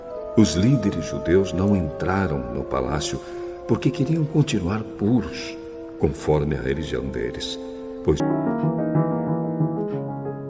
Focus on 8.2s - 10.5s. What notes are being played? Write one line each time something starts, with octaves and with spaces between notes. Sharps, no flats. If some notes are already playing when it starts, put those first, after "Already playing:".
Already playing: D#3 F#3 C#4
E4
A#3
E3
D#4
E3
A#3
E3
D#4
E3
G#3
C#3
C#4
G#4